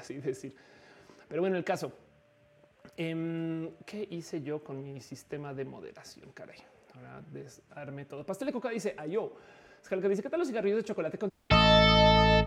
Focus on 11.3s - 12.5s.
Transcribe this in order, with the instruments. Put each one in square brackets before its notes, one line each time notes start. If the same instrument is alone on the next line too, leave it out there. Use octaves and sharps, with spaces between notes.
[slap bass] A1 [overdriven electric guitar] A4 [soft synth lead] D#5